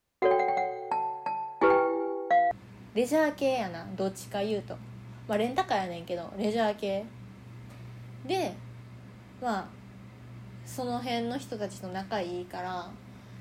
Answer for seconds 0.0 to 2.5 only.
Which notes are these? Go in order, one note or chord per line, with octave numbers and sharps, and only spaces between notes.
F#4 A4 C#5 F#5
G5
F#5
G5
F#5
A5
A5
E4 G4 B4 G#5
G5
F5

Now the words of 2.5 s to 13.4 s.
レジャー系やなどっちか言うと。まあレンタカーやねんけどレジャー系でまあその辺の人たちと仲いいから